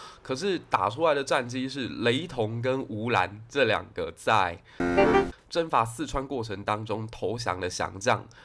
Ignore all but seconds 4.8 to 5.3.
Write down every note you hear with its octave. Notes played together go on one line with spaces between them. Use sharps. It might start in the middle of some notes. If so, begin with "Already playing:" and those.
Already playing: F2
D2 D4 G4
A4
G4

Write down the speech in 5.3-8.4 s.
征伐四川过程当中投降的降将